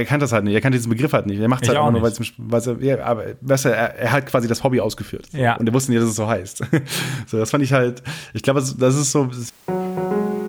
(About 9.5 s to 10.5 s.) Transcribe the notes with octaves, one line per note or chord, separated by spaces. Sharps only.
F#3
F#3
G#3